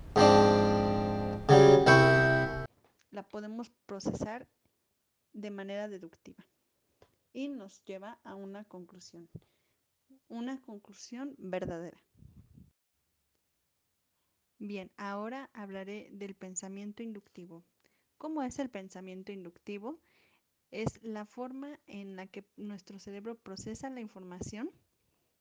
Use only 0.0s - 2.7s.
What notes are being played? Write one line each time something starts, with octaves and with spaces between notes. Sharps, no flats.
G#2 F3 C4 D4
C#3 F#3 G3
C2 E4 E5 G5 C#6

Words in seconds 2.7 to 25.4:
la podemos procesar de manera deductiva y nos lleva a una conclusión, una conclusión verdadera. Bien, ahora hablaré del pensamiento inductivo. ¿Cómo es el pensamiento inductivo? Es la forma en la que nuestro cerebro procesa la información